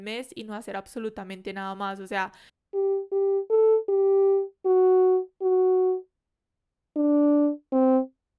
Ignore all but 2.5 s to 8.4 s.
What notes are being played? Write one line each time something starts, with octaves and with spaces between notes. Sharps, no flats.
G4
G4
A4
G4
F#4
F#4
D4
C4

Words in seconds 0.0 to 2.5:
mes y no hacer absolutamente nada más, o sea,